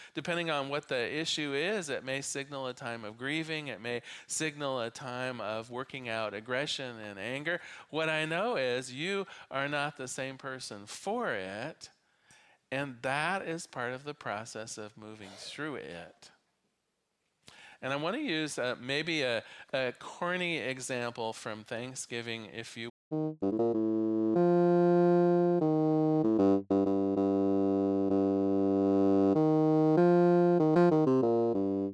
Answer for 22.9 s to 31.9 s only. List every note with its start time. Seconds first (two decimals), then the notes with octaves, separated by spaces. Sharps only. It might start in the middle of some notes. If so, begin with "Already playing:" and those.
23.11 D#3
23.42 G2
23.52 A2
23.59 A#2
23.74 A2
24.35 F3
25.61 D#3
26.24 A2
26.39 G2
26.70 G2
26.86 G2
27.17 G2
28.10 G2
29.35 D#3
29.97 F3
30.60 D#3
30.76 F3
30.91 D#3
31.06 C3
31.22 A#2
31.54 G2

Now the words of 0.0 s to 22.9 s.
Depending on what the issue is, it may signal a time of grieving, it may signal a time of working out aggression and anger. What I know is you are not the same person for it. And that is part of the process of moving through it. And I want to use uh, maybe a, a corny example from Thanksgiving, if you